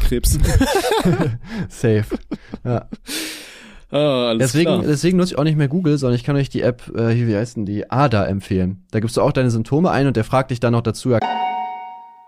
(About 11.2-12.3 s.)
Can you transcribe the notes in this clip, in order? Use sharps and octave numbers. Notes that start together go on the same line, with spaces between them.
F#5 A#5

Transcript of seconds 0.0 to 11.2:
Krebs. Safe. Ja. Ah, alles Deswegen, klar. deswegen nutze ich auch nicht mehr Google, sondern ich kann euch die App, äh, wie heißt denn die, ADA empfehlen. Da gibst du auch deine Symptome ein und der fragt dich dann noch dazu, ja,